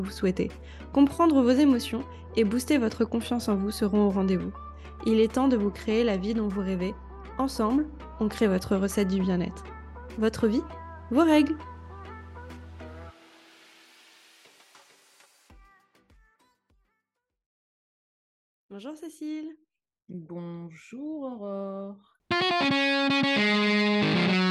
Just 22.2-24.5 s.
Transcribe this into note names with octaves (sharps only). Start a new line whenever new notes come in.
F4
F#4
F4
C#4
C#4
C#4
C#4
G#3
D#3
F3
F#3